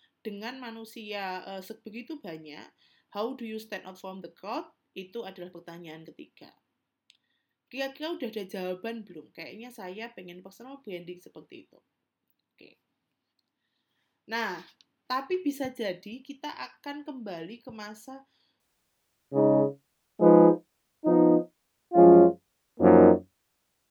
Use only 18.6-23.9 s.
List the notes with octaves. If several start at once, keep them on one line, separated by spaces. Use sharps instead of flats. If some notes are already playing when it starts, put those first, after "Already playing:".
C#3 G#3 D#4
F3 G#3 D#4 G#4 B4
F3 B3 D#4
F#2 F3 G#3 C#4 F4
F#2 F3 A#3 D#4